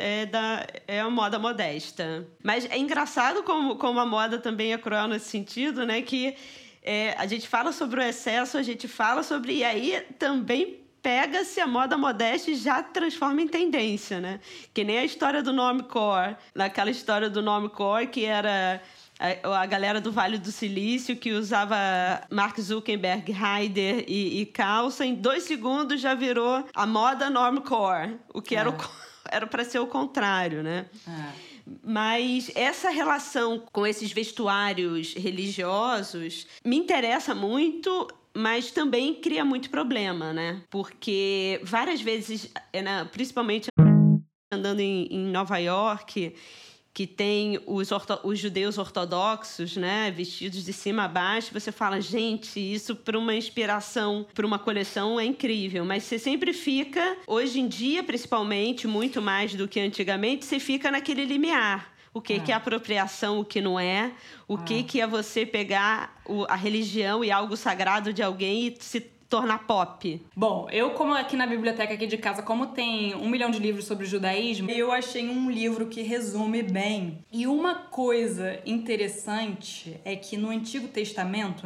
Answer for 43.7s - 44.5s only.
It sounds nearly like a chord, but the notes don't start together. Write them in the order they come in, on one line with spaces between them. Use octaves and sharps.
D#3 F#3 G#3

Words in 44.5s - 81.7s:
andando em Nova York, que tem os, os, judeus ortodoxos, né, vestidos de cima a baixo, você fala, gente, isso para uma inspiração, para uma coleção é incrível, mas você sempre fica, hoje em dia principalmente, muito mais do que antigamente, você fica naquele limiar. O que é, que é apropriação, o que não é, o que, é. que é você pegar o, a religião e algo sagrado de alguém e se tornar pop? Bom, eu como aqui na biblioteca aqui de casa, como tem um milhão de livros sobre o judaísmo, eu achei um livro que resume bem. E uma coisa interessante é que no Antigo Testamento,